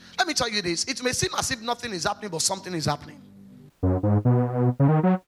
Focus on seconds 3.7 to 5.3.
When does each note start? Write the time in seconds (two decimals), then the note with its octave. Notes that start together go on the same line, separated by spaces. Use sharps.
3.83 F#2
4.03 G#2
4.25 B2
4.80 C#3
4.88 D#3
5.03 F#3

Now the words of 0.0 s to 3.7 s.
Let me tell you this it may seem as if nothing is happening, but something is happening.